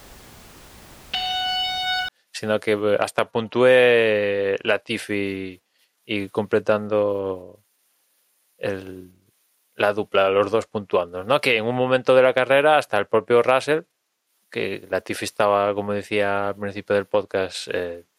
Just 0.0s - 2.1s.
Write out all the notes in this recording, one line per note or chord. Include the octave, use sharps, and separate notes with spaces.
F#5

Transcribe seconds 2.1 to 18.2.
sino que hasta puntúe Latifi y completando el, la dupla, los dos puntuando, ¿no? Que en un momento de la carrera hasta el propio Russell, que Latifi estaba, como decía al principio del podcast, eh,